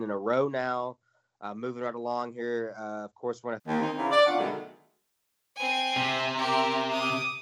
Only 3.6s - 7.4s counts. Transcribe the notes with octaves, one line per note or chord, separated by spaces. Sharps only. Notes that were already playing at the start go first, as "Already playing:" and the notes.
D#2
D#3 C4 D#4
C#3 E3 F#3 E4 F4
D5
E2 C#4 D4 F4 F#5
B2 D3 D#3 F#3 G#3 A3
C4 G#5
C3
G4 A#4
D6 D#6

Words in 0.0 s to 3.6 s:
in a row now. Uh, moving right along here, uh, of course, we're going